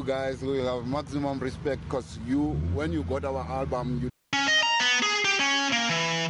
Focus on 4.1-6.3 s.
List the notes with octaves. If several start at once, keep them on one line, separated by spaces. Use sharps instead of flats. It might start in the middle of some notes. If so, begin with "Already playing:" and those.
C#4
D#5
A#5
B3
G#4
G4
C#4
A#3
E3